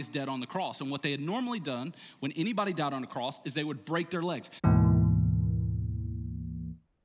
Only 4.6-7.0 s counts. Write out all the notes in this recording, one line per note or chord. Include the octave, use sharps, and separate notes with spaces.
D2 G#2 B2 E3 A#3